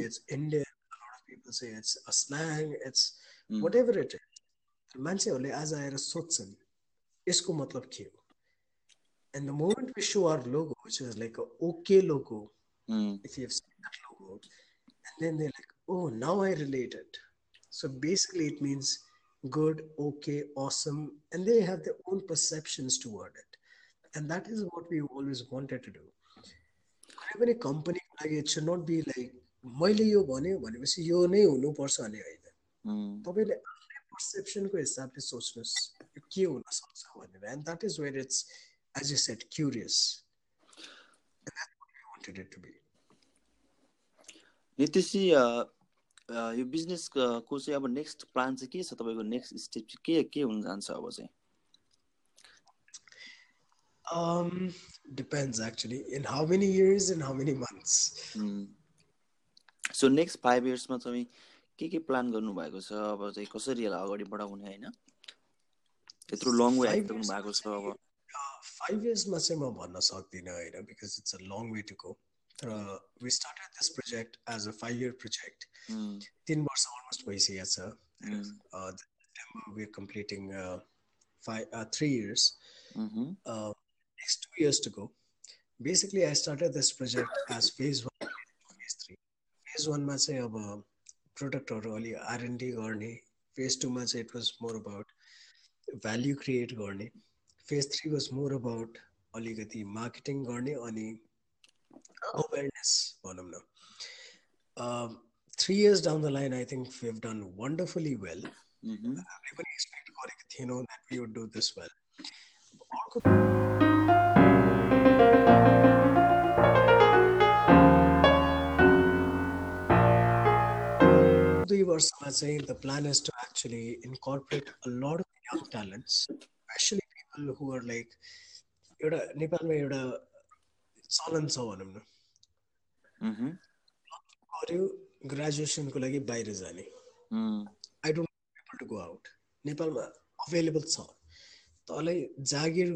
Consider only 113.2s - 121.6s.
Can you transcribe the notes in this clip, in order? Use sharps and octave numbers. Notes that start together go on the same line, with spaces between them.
G#1 G#2 F#3 C4
D#4
F4
C2 A#2 F#3 C#4
C4
C4
A#3
C4
A#1 A#2 F3 A#3
C4
C4
C#4
F4
F4
F4
A#1 A#2 F3
C#5
C5
A#4
G#4
F#4
G#4
D#2 C#3 F3 C5
C#5
F#1 F2 C#3 F#4
A#1 A#2 F3
G#4
F2 D#3 F#3 C5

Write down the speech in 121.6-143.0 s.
दुई वर्षमा चाहिँ the plan is to actually incorporate a lot of young talents specially people who are like एउटा नेपालमा एउटा चलन छ भनौँ न गर्यो ग्रेजुएसनको लागि बाहिर जाने I don't people to go out नेपालमा available छ। तँलाई जागिर